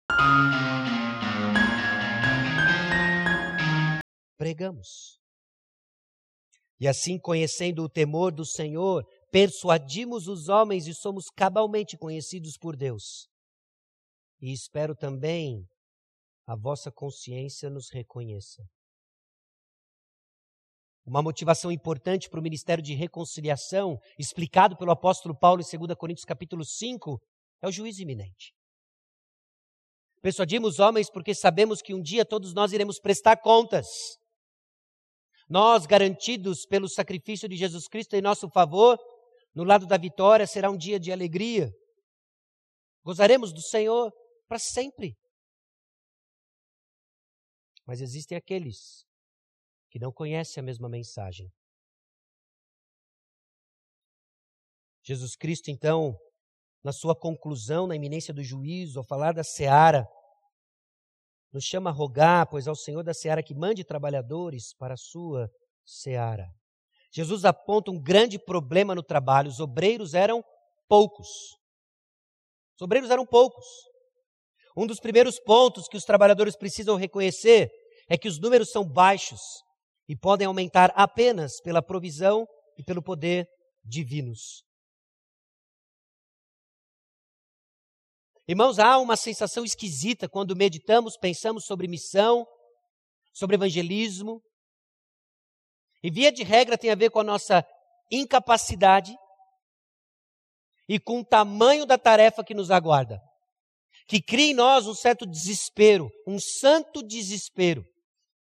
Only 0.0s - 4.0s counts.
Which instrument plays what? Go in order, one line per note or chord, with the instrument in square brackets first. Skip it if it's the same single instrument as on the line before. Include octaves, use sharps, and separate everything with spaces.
[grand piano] F6
[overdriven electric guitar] C#3 [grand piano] D#6
[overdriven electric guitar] C3
A#2
G#2
[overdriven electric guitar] A#2 [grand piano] G#6
[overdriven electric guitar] G#2
A#2
[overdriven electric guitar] C3 [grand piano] G#6
[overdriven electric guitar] D#3
[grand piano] G6
[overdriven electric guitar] F3
[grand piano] A#6
G#6
[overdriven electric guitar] D#3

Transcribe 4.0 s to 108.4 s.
pregamos. E assim, conhecendo o temor do Senhor, persuadimos os homens e somos cabalmente conhecidos por Deus. E espero também a vossa consciência nos reconheça. Uma motivação importante para o ministério de reconciliação, explicado pelo apóstolo Paulo em 2 Coríntios capítulo 5, é o juízo iminente. Persuadimos homens porque sabemos que um dia todos nós iremos prestar contas. Nós, garantidos pelo sacrifício de Jesus Cristo em nosso favor, no lado da vitória será um dia de alegria. Gozaremos do Senhor para sempre. Mas existem aqueles que não conhecem a mesma mensagem. Jesus Cristo, então, na sua conclusão, na iminência do juízo, ao falar da seara, nos chama a rogar, pois ao Senhor da seara que mande trabalhadores para a sua seara. Jesus aponta um grande problema no trabalho: os obreiros eram poucos. Os obreiros eram poucos. Um dos primeiros pontos que os trabalhadores precisam reconhecer é que os números são baixos e podem aumentar apenas pela provisão e pelo poder divinos. Irmãos, há uma sensação esquisita quando meditamos, pensamos sobre missão, sobre evangelismo. E via de regra tem a ver com a nossa incapacidade e com o tamanho da tarefa que nos aguarda. Que cria em nós um certo desespero, um santo desespero